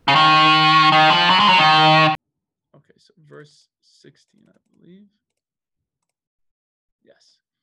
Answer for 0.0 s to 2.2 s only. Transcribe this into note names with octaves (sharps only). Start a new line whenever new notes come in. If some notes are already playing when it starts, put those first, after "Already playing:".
C#3
D#3
D#3
F3
F#3
G#3
F#3
D#3